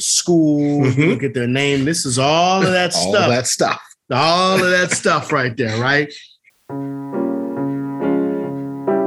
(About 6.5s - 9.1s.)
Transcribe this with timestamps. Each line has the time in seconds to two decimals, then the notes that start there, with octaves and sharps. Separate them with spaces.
6.69 C#3
7.13 G3 A#3 C#4 F4
7.56 C#3
8.00 F3 G#3 C#4 F4
8.44 C#3
8.87 G3 C#4 E4 G4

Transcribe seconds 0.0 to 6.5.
school, Mhm. look at their name. This is all of that stuff. All stuff. that stuff. All of that stuff right there, right?